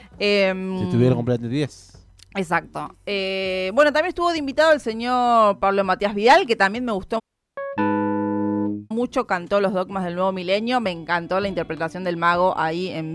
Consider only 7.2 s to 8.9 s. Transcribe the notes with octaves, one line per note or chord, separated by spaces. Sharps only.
C#5
G#2 B4 A5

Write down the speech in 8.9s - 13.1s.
mucho, cantó los dogmas del nuevo milenio, me encantó la interpretación del mago ahí en